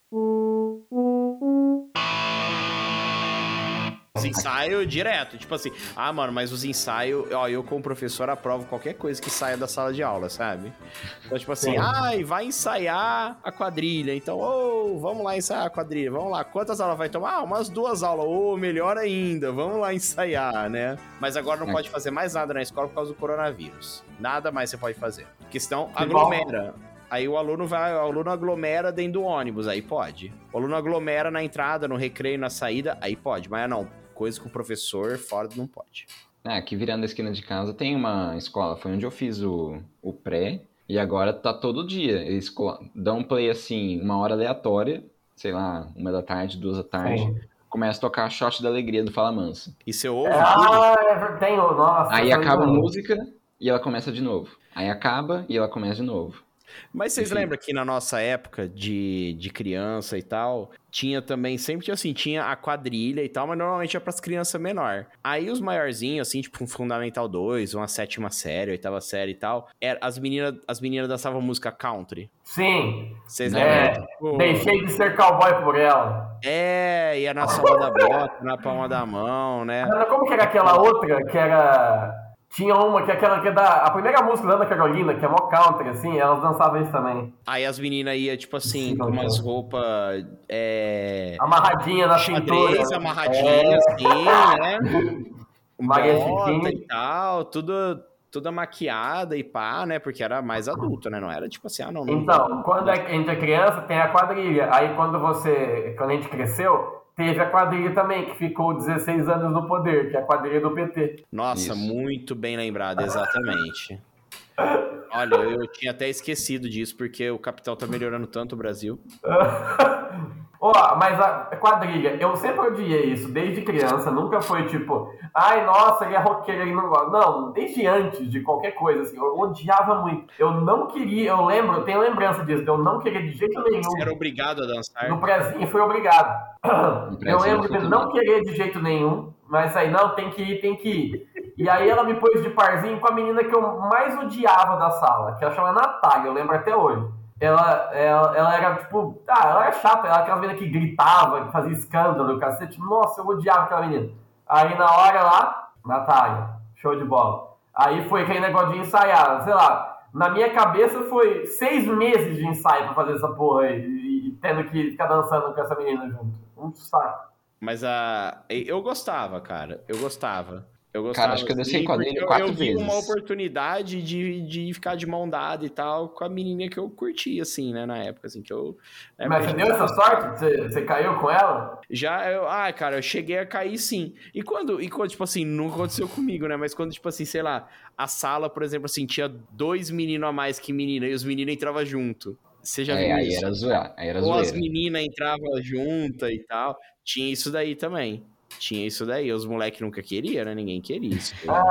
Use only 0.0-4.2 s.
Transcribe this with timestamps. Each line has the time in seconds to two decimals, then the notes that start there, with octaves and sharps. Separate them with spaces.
0.13 A3
0.93 B3
1.42 C#4
1.96 A2 E3